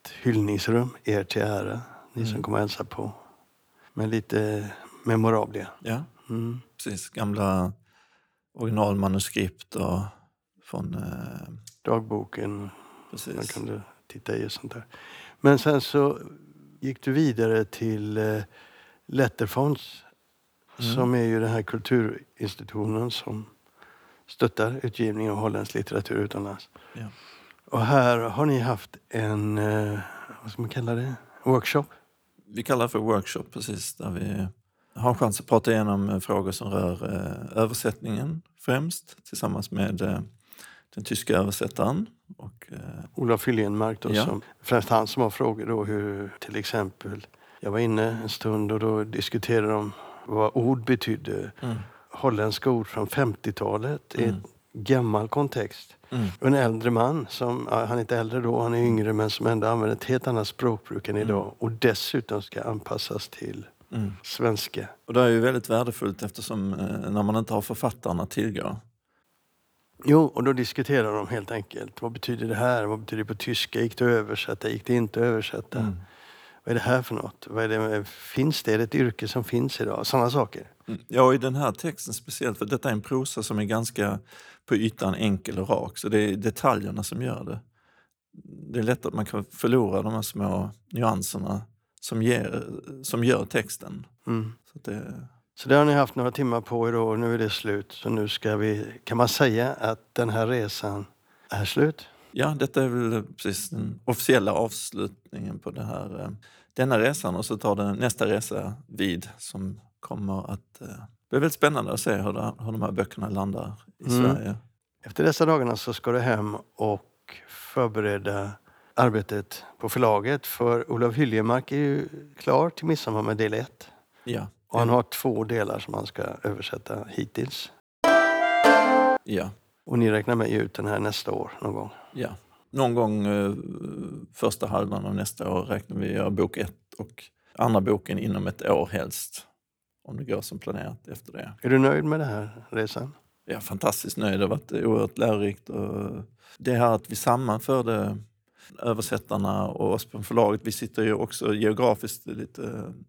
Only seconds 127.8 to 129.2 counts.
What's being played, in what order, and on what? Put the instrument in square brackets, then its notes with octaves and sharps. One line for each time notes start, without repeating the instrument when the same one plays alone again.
[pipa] E4 G4
[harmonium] F5
[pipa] A3 D4 C5
[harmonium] C4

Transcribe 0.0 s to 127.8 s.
hyllningsrum, er till ära, ni som kom och hälsade på. Men lite memorabla. Ja, Mm. precis. Gamla originalmanuskript och från... Eh, Dagboken, man precis. kunde titta i och sånt där. Men sen så gick du vidare till eh, Letterfonds som är ju den här kulturinstitutionen som stöttar utgivning av holländsk litteratur utomlands. Ja. Och här har ni haft en, eh, vad ska man kalla det, workshop? Vi kallar det för workshop, precis. Där vi har en chans att prata igenom eh, frågor som rör eh, översättningen främst tillsammans med eh, den tyska översättaren. Och, eh, Olof Hyljenmark då, Ja. som, främst han som har frågor då hur till exempel, jag var inne en stund och då diskuterade de vad ord betydde. mm, Holländska ord från 50-talet i Mm. en gammal kontext. mm, en äldre man, som, han är inte äldre då, han är yngre men som ändå använder ett helt annat språkbruk än idag och dessutom ska anpassas till mm. svenska. Och det är ju väldigt värdefullt eftersom eh, när man inte har författarna att tillgå. Jo, och då diskuterar de helt enkelt. Vad betyder det här? Vad betyder det på tyska? Gick det att översätta? Gick det inte att översätta? Mm. Vad är det här för något? Vad är det, finns det? Är det ett yrke som finns idag? Sådana saker. Mm. Ja, i den här texten speciellt, för detta är en prosa som är ganska på ytan enkel och rak, så det är detaljerna som gör det. Det är lätt att man kan förlora de här små nyanserna som, ger, som gör texten. Mm. Så att det, Så det har ni haft några timmar på er och nu är det slut. Så nu ska vi, kan man säga att den här resan är slut? ja, detta är väl precis den officiella avslutningen på det här, eh, denna resan och så tar den nästa resa vid som kommer att eh, bli väldigt spännande att se hur, det, hur de här böckerna landar i Mm. Sverige. Efter dessa dagarna så ska du hem och förbereda arbetet på förlaget. För Olof Hyljemark är ju klar till midsommar med del 1. Ja, Och han har två delar som han ska översätta hittills.